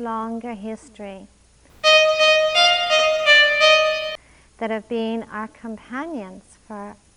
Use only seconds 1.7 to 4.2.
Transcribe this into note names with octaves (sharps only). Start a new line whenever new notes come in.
D#5
D#5
F5
D#5
D5
D#5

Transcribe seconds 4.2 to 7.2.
that have been our companions for